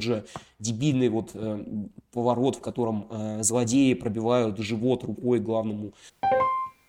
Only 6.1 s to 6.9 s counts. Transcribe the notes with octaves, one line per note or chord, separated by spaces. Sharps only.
G5
C5
C6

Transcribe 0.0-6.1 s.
же дебильный вот э, поворот, в котором э, злодеи пробивают живот рукой главному,